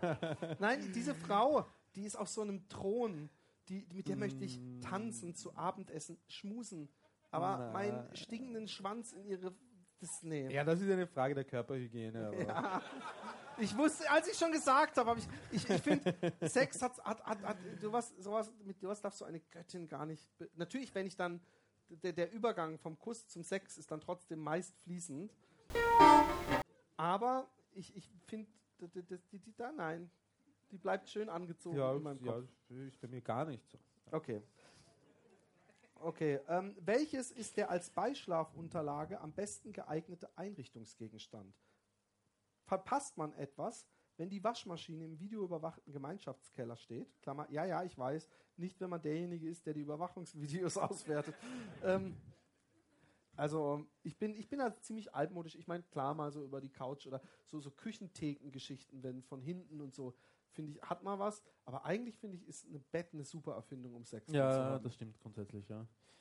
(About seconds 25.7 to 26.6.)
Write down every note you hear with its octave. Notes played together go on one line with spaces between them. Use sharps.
A#4
D4 E4 G4
F4
G2 B2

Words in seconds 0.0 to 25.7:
Nein, diese Frau, die ist auf so einem Thron. Die, mit der möchte ich tanzen, zu Abendessen, schmusen. Aber Na. meinen stinkenden Schwanz in ihre. Das, nee. Ja, das ist eine Frage der Körperhygiene. Aber Ich wusste, als ich schon gesagt habe, hab ich, ich, ich finde, Sex hat, hat, hat, hat sowas, sowas, mit sowas darfst du eine Göttin gar nicht. Natürlich, wenn ich dann, der, der Übergang vom Kuss zum Sex ist dann trotzdem meist fließend.